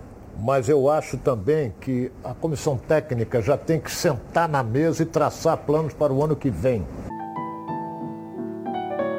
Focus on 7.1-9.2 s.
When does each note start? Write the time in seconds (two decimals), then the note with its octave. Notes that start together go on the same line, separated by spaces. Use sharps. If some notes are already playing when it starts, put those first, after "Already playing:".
Already playing: A2 E3 A5
7.19 G5
7.36 A2 E3 B5
7.68 A2 E3 A5
8.01 A2 E3
8.33 A2 F#3
8.66 A2 F#3 G5
8.74 F#5
8.90 D5
8.99 A2 F#3 C#5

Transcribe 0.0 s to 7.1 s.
mas eu acho também que a comissão técnica já tem que sentar na mesa e traçar planos para o ano que vem.